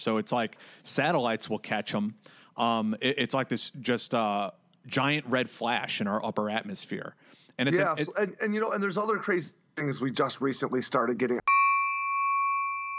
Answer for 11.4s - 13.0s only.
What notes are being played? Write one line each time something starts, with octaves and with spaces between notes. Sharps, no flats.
C#6 D7